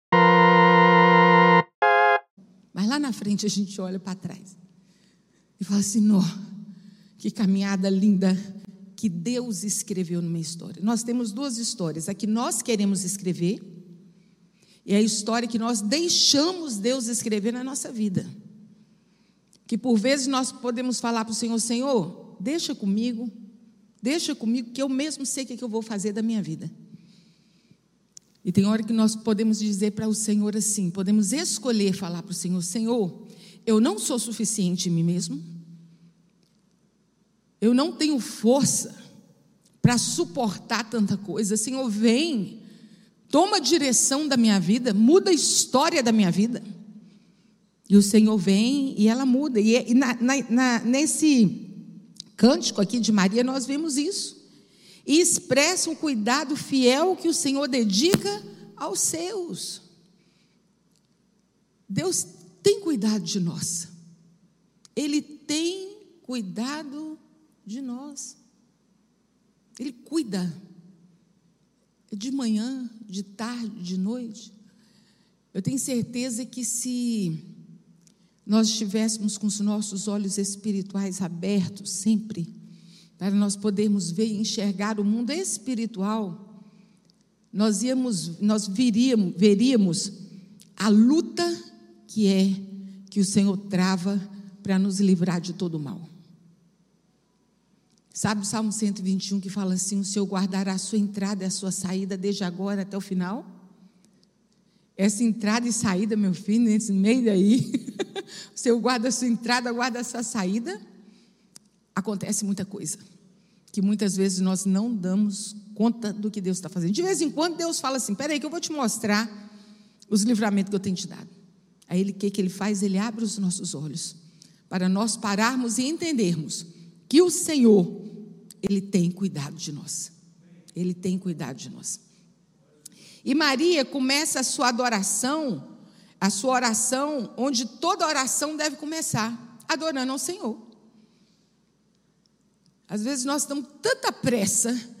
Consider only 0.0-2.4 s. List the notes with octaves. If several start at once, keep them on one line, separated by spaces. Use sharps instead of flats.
F3 A#4 B4 A#5 C6
G#4 C5 F5 G#5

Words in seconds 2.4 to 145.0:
mas lá na frente a gente olha para trás e fala assim: Nó, que caminhada linda que Deus escreveu numa história. Nós temos duas histórias: a que nós queremos escrever e a história que nós deixamos Deus escrever na nossa vida. Que por vezes nós podemos falar para o Senhor: Senhor, deixa comigo, deixa comigo, que eu mesmo sei o que eu vou fazer da minha vida. E tem hora que nós podemos dizer para o Senhor assim, podemos escolher falar para o Senhor: Senhor, eu não sou suficiente em mim mesmo, eu não tenho força para suportar tanta coisa. Senhor, vem, toma a direção da minha vida, muda a história da minha vida. E o Senhor vem e ela muda. E, é, na, na, nesse cântico aqui de Maria, nós vemos isso. E expressa um cuidado fiel que o Senhor dedica aos seus. Deus tem cuidado de nós. Ele tem cuidado de nós. Ele cuida. De manhã, de tarde, de noite. Eu tenho certeza que se nós estivéssemos com os nossos olhos espirituais abertos sempre, para nós podermos ver e enxergar o mundo espiritual, nós íamos, nós viríamos, veríamos a luta que é que o Senhor trava para nos livrar de todo o mal. Sabe o Salmo 121 que fala assim: O Senhor guardará a sua entrada e a sua saída desde agora até o final? Essa entrada e saída, meu filho, nesse meio aí, o Senhor guarda a sua entrada, guarda a sua saída. Acontece muita coisa que muitas vezes nós não damos conta do que Deus está fazendo. De vez em quando Deus fala assim: peraí, que eu vou te mostrar os livramentos que eu tenho te dado. Aí ele, o que, que ele faz? Ele abre os nossos olhos para nós pararmos e entendermos que o Senhor ele tem cuidado de nós. Ele tem cuidado de nós. E Maria começa a sua adoração, a sua oração, onde toda oração deve começar, adorando ao Senhor. Às vezes nós damos tanta pressa